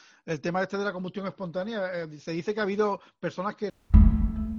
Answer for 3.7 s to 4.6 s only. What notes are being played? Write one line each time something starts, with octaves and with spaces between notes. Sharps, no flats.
A3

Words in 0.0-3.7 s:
el tema este de la combustión espontánea, eh, se dice que ha habido personas que